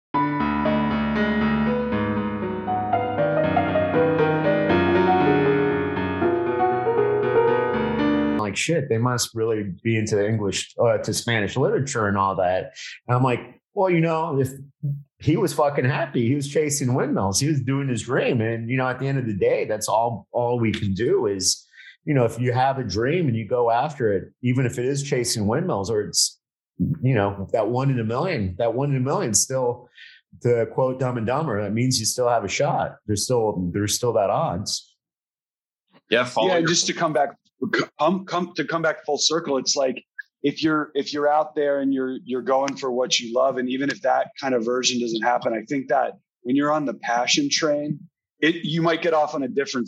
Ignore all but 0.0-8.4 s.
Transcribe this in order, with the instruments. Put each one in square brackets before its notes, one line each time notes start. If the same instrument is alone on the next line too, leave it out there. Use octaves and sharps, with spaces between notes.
[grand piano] D3 [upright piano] B5
[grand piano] D2
[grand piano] D2 [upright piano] D#5
[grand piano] D2
G#3
D2
B3
G#2
G#2
F#3
[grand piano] G#2 [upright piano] F#5
[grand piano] B3 [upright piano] F5
[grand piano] D#3 [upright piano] D5
[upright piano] D#5
[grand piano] F#2
[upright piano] F5
[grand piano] F#2
[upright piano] D#5
[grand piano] D#3 [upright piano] B4
[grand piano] D#3 [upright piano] A#4
[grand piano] G#3 [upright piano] D5
[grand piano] F#2 [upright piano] F4
[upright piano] F4
[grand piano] F#3
[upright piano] F#4
[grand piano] D3
[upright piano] G#4
[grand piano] D3 [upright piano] G#4
[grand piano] F#2
F#2
[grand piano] B2 [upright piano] F4
[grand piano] B2
[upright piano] F#4
[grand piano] B2
[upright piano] A#4
[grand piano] B2 [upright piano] G#4
[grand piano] B2
[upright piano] A#4
[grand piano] B2
D2
D4